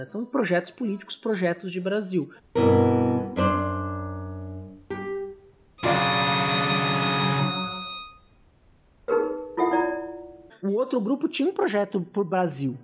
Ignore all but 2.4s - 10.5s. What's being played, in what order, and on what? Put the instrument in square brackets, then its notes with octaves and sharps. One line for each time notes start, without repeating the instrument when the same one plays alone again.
[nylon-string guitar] G2 B2 E3 C4 A#4
F#2 D4 C5 D5
G4
[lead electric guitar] C#3 D4 [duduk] F#3 [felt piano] F4 D5 F5 [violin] D#6
[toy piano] D#4 G#4 A#4 B4
E4 F4 A4 E5 F#5
E4 D5 A#5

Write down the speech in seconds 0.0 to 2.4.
São projetos políticos, projetos de Brasil.